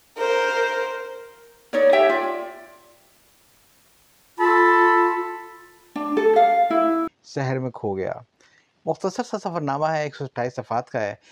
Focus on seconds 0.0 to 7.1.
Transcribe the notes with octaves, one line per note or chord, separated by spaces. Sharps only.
A#4 C5
D#4 C#5 D5
G4 C#5 E5 G5
F4 D5
F4 A4 A5 B5
D4
A4
F5
E4